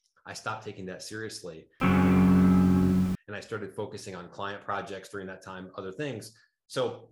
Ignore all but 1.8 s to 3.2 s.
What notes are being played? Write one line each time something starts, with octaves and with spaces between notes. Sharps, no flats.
F#2 C#3 F#3 C4